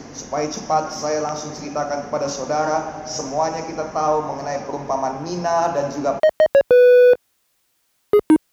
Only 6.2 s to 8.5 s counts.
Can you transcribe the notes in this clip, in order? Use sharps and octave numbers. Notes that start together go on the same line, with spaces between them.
D#5
D#5
C#5
B4
G#4
D#4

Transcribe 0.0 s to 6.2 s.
Supaya cepat saya langsung ceritakan kepada saudara, semuanya kita tahu mengenai perumpamaan mina dan juga